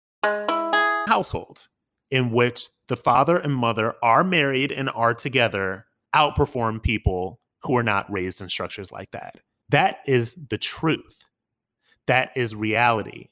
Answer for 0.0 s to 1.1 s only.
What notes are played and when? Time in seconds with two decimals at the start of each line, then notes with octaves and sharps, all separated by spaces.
0.23 G#3
0.48 E4
0.73 G#4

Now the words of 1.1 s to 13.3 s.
households in which the father and mother are married and are together outperform people who are not raised in structures like that. That is the truth. That is reality.